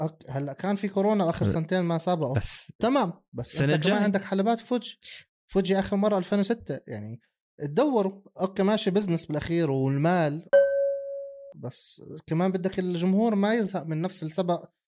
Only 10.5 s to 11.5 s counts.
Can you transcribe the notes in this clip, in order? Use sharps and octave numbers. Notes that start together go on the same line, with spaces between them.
C#5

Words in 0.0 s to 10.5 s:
هلا كان في كورونا آخر سنتين ما سابقوا. بس تمام. بس أنت كمان عندك حلبات فوجي. فوجي آخر مرة 2006 يعني تدوروا أوكي ماشي business بالأخير والمال.